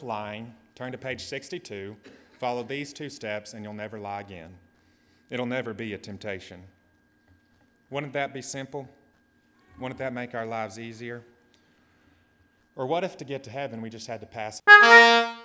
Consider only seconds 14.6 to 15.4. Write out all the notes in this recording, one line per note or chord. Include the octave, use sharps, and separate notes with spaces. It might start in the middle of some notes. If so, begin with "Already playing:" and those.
G#4
A#3
A#4